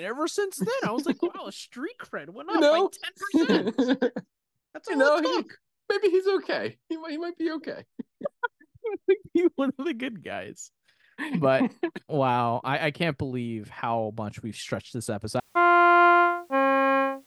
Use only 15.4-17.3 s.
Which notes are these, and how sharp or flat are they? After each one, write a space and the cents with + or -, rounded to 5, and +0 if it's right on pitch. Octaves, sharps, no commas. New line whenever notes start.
F4 -5
C#4 -45